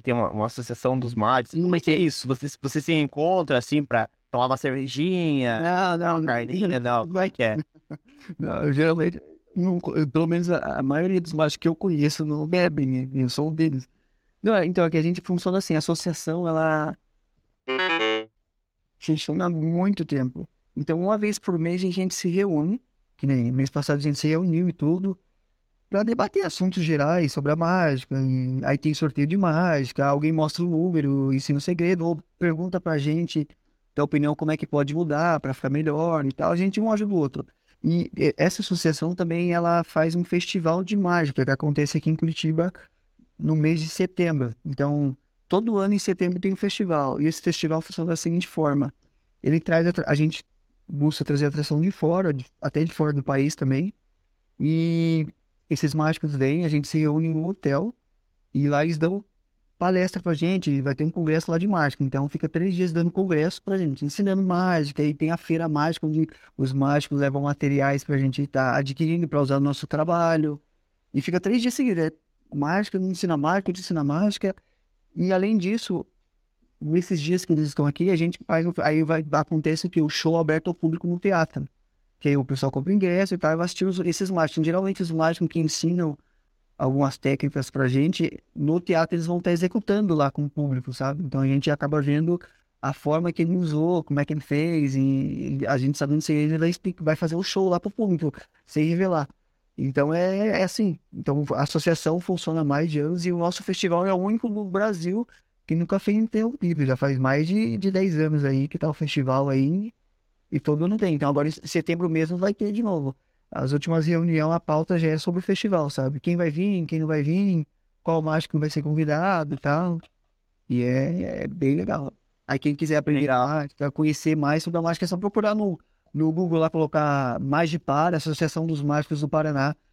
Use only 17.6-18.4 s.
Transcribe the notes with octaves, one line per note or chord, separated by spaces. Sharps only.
C3
F#3
E3
A2